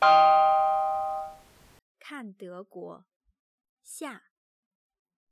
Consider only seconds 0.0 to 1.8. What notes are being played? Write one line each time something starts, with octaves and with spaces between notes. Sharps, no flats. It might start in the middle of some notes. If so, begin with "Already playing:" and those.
D#5 G5 C6 D#6 F6